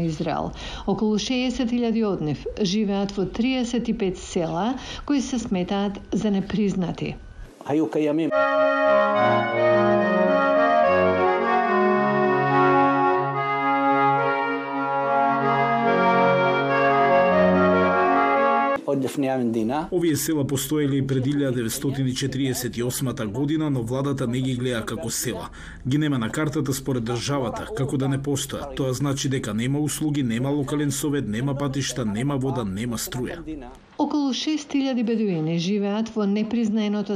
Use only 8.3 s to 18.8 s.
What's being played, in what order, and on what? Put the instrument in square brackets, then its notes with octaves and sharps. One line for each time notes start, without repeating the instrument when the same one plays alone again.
[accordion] C#4 D#5
C#4
G#3
A#2 F#5
A#2
D#5
G#3
F#3 D#5
C#4 D#5
A#3 D#5
F#2 C#5
A#4
F#3 F#4
G#4
A#3 G#4
F#4
G#3
C#3
C#3
C#4
C#3
C#3
C#3 G#4
C#4
C#3
C#3 A#4
C#3
C#4
A#3
C#3
G#4
A#3
F#3 A#4
C#3
C#3
A#3 C#5
G#4
F#3
C#5
F#2
D#5
C#4 D#5
A#4
A#3
F#4
C#4
G#4
A#3 C#5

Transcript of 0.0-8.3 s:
Израел. Околу 60.000 од нив живеат во 35 села кои се сметаат за непризнати.